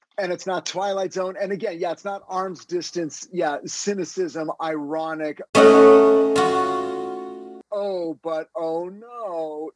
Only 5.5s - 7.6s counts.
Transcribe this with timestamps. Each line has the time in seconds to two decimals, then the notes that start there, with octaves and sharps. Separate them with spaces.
5.55 A3 C#4 D#4 D#5 F#5
6.36 F4 F#4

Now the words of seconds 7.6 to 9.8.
Oh, but oh no.